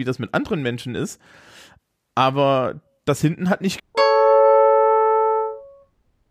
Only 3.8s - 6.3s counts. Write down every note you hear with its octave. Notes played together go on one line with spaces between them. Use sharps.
A4 C#5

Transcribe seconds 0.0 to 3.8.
das mit anderen Menschen ist, aber das hinten hat nicht